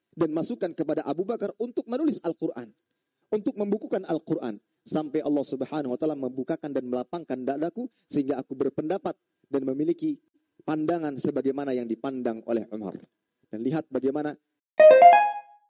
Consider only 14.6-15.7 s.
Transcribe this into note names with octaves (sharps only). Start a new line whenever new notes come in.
D#5
C5
F5
G#5